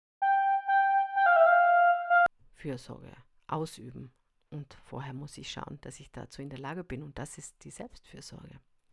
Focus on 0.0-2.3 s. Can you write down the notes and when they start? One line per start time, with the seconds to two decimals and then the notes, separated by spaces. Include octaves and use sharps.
0.22 G5
0.68 G5
1.16 G5
1.26 F5
1.36 E5
1.46 F5
2.10 F5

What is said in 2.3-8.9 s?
Fürsorge ausüben. Und vorher muss ich schauen, dass ich dazu in der Lage bin. Und das ist die Selbstfürsorge.